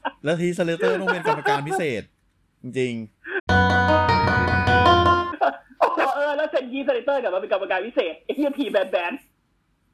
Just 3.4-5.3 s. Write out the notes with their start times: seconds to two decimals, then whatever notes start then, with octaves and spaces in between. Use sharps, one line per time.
3.49 F#2 B3
3.70 B3
3.88 D#4
4.08 F#2 A#4
4.23 F#2 B3
4.37 F2
4.48 F#2 B3
4.67 F2 G#2 B3
4.86 F4
5.06 F4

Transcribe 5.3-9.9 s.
โอ้โหเออ แล้วเซนยีสเลเตอร์กลับมาเป็นกรรมการพิเศษไอ้เฮียทีแบนแบน